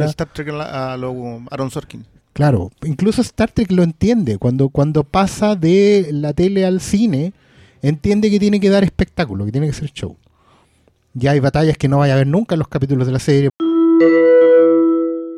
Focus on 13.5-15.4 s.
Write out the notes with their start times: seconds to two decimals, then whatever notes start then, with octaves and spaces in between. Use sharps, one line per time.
13.60 E4
14.00 B4
14.41 E4